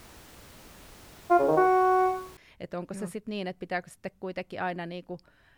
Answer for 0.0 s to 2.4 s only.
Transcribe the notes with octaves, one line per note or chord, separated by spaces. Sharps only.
F4
C#3
D#3
F#4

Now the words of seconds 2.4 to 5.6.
Että onko Joo. se sitten niin, että pitääkö sitten kuitenkin aina niin kuin